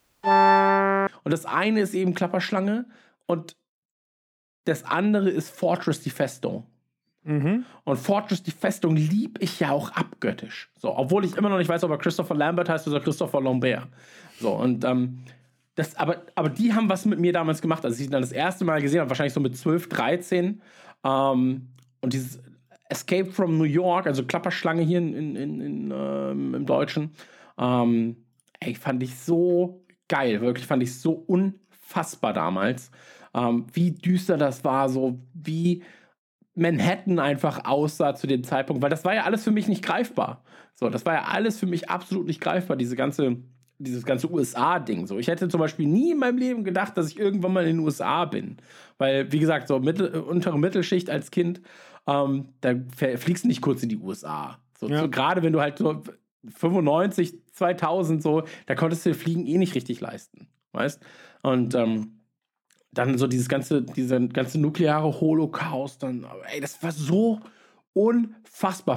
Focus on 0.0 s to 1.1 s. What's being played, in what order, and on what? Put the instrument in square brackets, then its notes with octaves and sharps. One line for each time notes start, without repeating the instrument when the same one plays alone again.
[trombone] G3 [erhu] A5